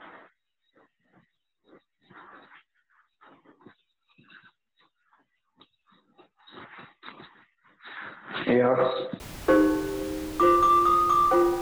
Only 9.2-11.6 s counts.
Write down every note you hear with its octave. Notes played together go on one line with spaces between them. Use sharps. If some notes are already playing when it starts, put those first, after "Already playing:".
D#4 G4 C5
F4 C5 D6
D6
D#6
D6
F4 C5 G5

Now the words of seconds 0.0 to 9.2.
Jo.